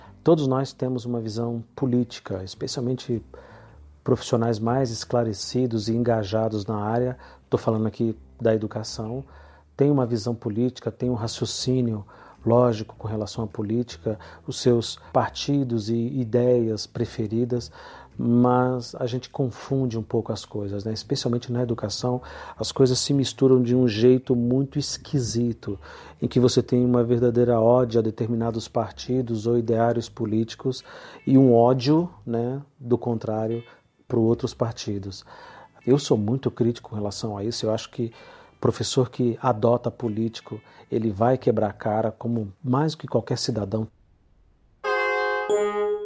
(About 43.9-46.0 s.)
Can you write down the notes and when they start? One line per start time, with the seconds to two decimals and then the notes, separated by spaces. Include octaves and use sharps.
44.84 F#4 G#4 C5
45.50 G#3 G#4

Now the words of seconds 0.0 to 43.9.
Todos nós temos uma visão política, especialmente profissionais mais esclarecidos e engajados na área. Estou falando aqui da educação. Tem uma visão política, tem um raciocínio lógico com relação à política, os seus partidos e ideias preferidas, mas a gente confunde um pouco as coisas, né? especialmente na educação, as coisas se misturam de um jeito muito esquisito, em que você tem uma verdadeira ódio a determinados partidos ou ideários políticos e um ódio, né, do contrário, para outros partidos. Eu sou muito crítico com relação a isso, eu acho que professor que adota político, ele vai quebrar a cara como mais do que qualquer cidadão,